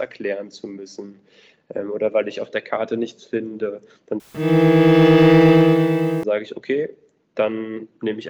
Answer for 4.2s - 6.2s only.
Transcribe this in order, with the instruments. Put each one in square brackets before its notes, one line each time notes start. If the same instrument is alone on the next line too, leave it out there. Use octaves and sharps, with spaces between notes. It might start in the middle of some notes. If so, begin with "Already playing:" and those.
[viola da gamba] D#3 E3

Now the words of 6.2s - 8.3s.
sage ich, okay, dann nehme ich